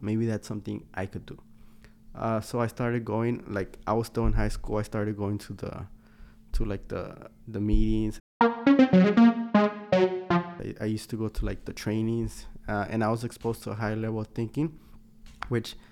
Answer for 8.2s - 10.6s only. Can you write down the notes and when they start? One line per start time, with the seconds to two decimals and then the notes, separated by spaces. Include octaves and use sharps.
8.41 A#3
8.66 C#4
8.79 C4
8.93 F#3
9.04 G#3
9.17 A#3
9.54 G#3
9.92 F#3
10.30 F3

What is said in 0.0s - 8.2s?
Maybe that's something I could do. Uh, so I started going. Like I was still in high school. I started going to the to like the the meetings.